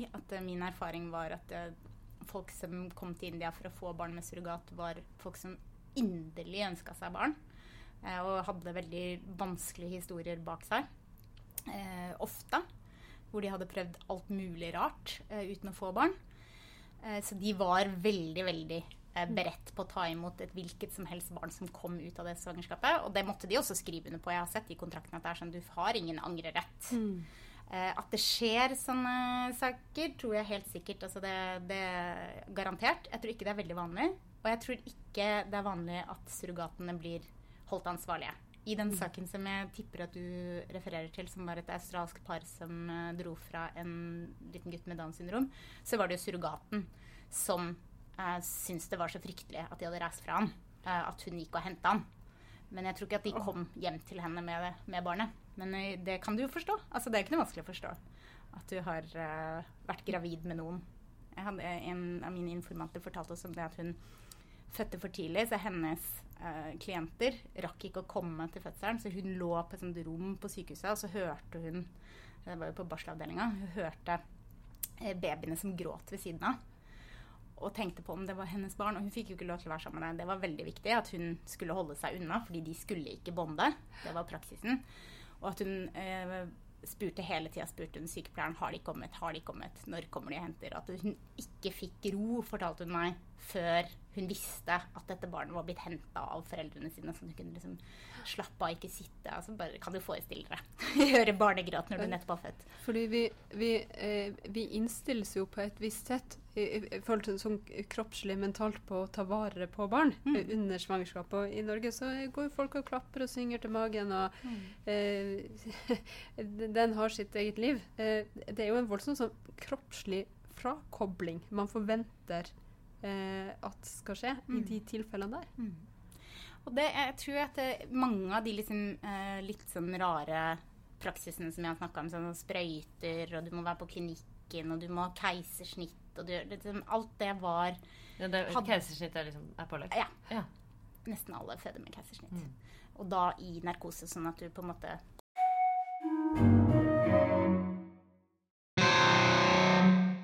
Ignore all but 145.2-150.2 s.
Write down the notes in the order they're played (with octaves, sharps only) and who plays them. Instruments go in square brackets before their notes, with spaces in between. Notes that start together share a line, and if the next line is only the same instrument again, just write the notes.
[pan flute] F#5
[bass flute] D#4 [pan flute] E4
[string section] G1 [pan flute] A#3
[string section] A#2 [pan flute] D#4 [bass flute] D#5
[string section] F#2 F#3 [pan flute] E4
[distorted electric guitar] F#3 C5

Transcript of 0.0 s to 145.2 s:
At eh, min erfaring var at folk som kom til India for å få barn med surrogat, var folk som inderlig ønska seg barn. og hadde veldig vanskelige historier bak seg. ofte. Hvor de hadde prøvd alt mulig rart uten å få barn. så de var veldig, veldig beredt på å ta imot et hvilket som helst barn som kom ut av det svangerskapet. Og det måtte de også skrive under på. Jeg har sett i kontrakten at det er sånn du har ingen angrerett. Mm. at det skjer sånne saker, tror jeg helt sikkert. Altså det, det er garantert. Jeg tror ikke det er veldig vanlig. Og jeg tror ikke det er vanlig at surrogatene blir holdt ansvarlige. I den saken som jeg tipper at du refererer til, som var et australsk par som eh, dro fra en liten gutt med Downs syndrom, så var det jo surrogaten som syntes det var så fryktelig at de hadde reist fra han. eh, at hun gikk og henta han. Men jeg tror ikke at de kom hjem til henne med, med barnet. Men eh, det kan du jo forstå. Altså, det er ikke noe vanskelig å forstå. At du har eh, vært gravid med noen. Jeg hadde, en av mine informanter fortalte oss om det at hun fødte for tidlig, så hennes eh, klienter rakk ikke å komme til fødselen. Så hun lå på et sånt rom på sykehuset, og så hørte hun Det var jo på barselavdelinga. Hun hørte eh, babyene som gråt ved siden av. Og tenkte på om det var hennes barn. Og hun fikk jo ikke lov til å være sammen med deg Det var veldig viktig at hun skulle holde seg unna, fordi de skulle ikke bonde. Det var praksisen. Og at hun eh, spurte hele tida spurte hun sykepleieren har de kommet, har de kommet, når kommer de og henter. At hun ikke fikk ro, fortalte hun meg, før hun visste at dette barnet var blitt henta av foreldrene sine. Så hun kunne liksom slappe av, ikke sitte. Altså bare kan du forestille deg. Høre barnegråt når du nettopp har født. Fordi vi, vi, eh, vi innstilles jo på et visst sett i, i, forhold til sånn kroppslig, mentalt på å ta vare på barn Mm. eh, under svangerskap. Og i Norge så går folk og klapper og synger til magen, og eh, den har sitt eget liv. Eh, det er jo en voldsom sånn kroppslig frakobling man forventer eh, at skal skje i Mm. de tilfellene der. Og det, jeg tror at det, mange av de liksom, eh, litt sånn rare praksisene som jeg har snakka om, sånn sprøyter, og du må være på klinikken, og du må ha keisersnitt, og du, liksom, alt det var Ja, det, Hadde- Keisersnitt er liksom er pålagt? Ja. Ja. Nesten alle føder med keisersnitt. Mm. Og da i narkose, sånn at du på en måte